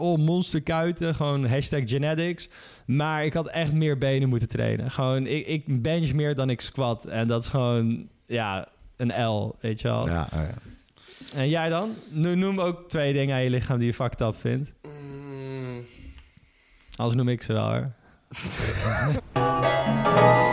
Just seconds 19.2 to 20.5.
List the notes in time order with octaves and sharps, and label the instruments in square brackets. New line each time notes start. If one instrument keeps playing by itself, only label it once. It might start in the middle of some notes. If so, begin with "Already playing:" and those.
[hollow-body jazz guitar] C3 [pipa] E3 [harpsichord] F#4
[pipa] D#4 [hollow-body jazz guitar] C#5 E5 [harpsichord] F5 G#5 B5
[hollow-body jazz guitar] C#3 A3
[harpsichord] B1 E2 [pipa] C#4 D5 [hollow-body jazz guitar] D#5
[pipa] D3 B3 D#5 [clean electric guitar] B4 [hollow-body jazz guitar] G#5
[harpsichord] F3 C#4